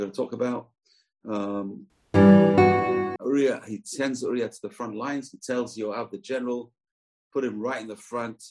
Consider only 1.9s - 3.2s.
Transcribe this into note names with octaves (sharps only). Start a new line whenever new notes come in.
E3 G3 D4
F#4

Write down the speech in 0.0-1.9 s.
going to talk about um,